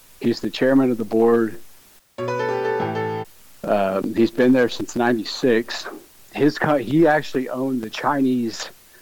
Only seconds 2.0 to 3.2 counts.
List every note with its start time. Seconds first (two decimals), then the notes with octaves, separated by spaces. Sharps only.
2.18 B2 C#5
2.28 B4
2.39 A4
2.48 G4
2.64 A4
2.80 A2 E3 G4
2.95 A4